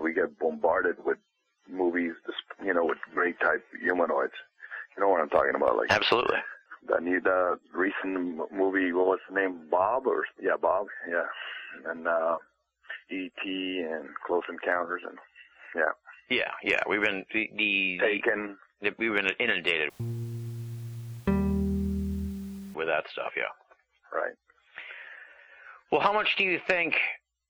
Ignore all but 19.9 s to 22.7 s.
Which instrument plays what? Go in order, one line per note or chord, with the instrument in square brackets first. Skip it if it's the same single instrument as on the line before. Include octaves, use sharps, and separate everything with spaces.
[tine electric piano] A#2
[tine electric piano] D#2 [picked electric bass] G3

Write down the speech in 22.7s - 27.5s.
with that stuff. Yeah. right Well, how much do you think?